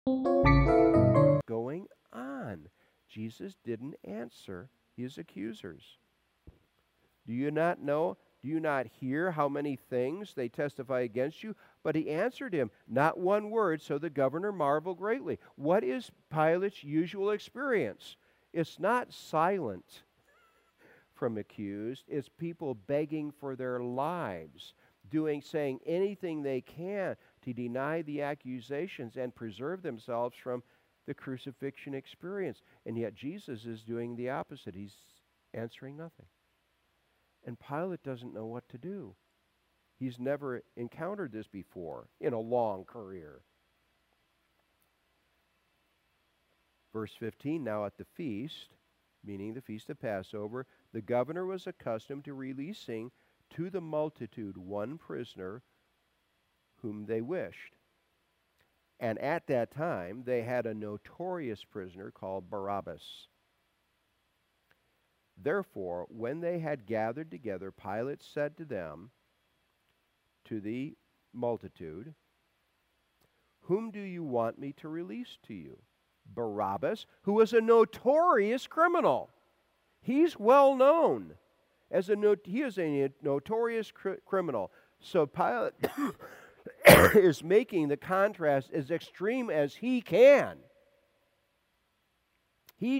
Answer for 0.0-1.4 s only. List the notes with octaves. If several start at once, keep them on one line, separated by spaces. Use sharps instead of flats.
C4
C4 F4 C#5
A1 C#3 A5 D6 B6 C#7
E4 A4 B4 E5 F5
G2 B2 E4 D#5
D3 D4 C#5 C6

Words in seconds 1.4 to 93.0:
going on? Jesus didn't answer his accusers. Do you not know? Do you not hear how many things they testify against you? But he answered him, Not one word. So the governor marveled greatly. What is Pilate's usual experience? It's not silent from accused, it's people begging for their lives, doing, saying anything they can to deny the accusations and preserve themselves from the crucifixion experience. And yet Jesus is doing the opposite. He's answering nothing. And Pilate doesn't know what to do. He's never encountered this before in a long career. Verse 15 Now at the feast, meaning the feast of Passover, the governor was accustomed to releasing to the multitude one prisoner whom they wished. And at that time, they had a notorious prisoner called Barabbas. Therefore, when they had gathered together, Pilate said to them, to the multitude, Whom do you want me to release to you? Barabbas, who was a notorious criminal. He's well known as a no, he is a notorious cr- criminal. So Pilate is making the contrast as extreme as he can. He